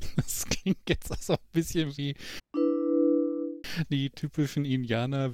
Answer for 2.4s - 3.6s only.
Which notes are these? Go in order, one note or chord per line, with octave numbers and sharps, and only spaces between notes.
D4 E4 B4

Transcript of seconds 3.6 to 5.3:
die typischen Indianer.